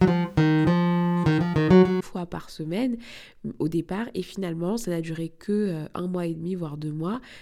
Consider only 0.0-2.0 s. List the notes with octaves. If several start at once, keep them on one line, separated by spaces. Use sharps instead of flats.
F#3
F3
D#3
F3
D#3
F3
D#3
F#3
F#3